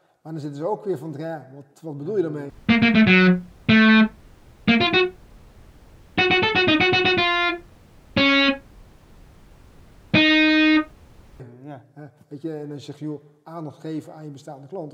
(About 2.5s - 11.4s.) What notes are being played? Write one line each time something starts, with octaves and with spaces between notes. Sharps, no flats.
A#3
A#3
A3
F#3
A3
A#3
F4
F#4
F#4
F#4
A4
F#4
D#4
F#4
F#4
F#4
F4
C#4
D#4